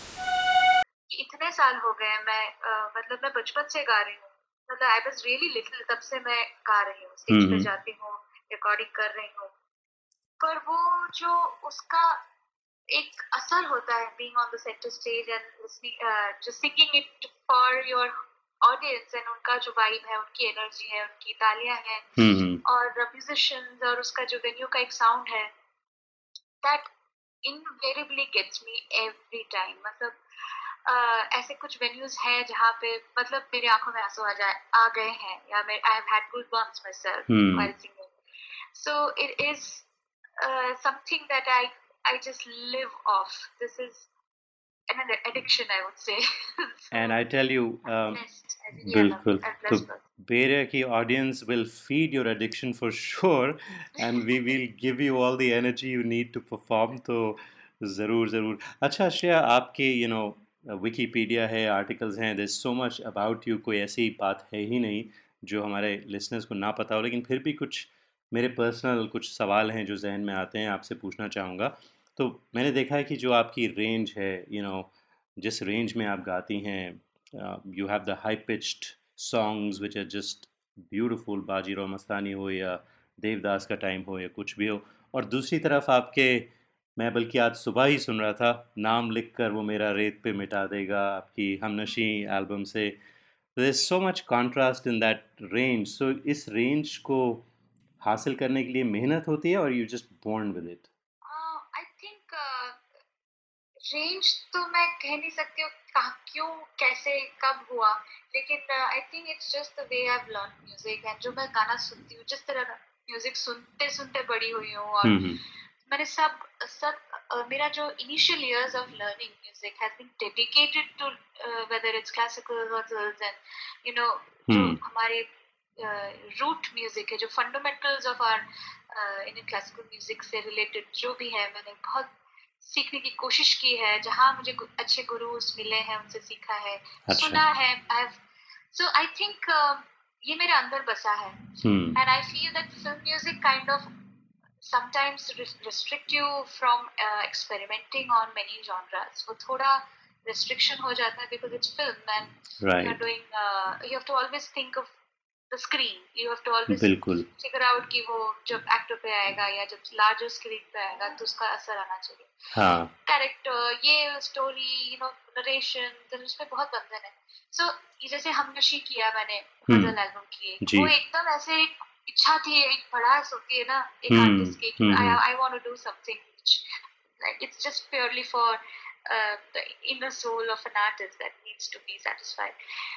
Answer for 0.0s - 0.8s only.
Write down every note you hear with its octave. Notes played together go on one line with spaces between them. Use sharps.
F#5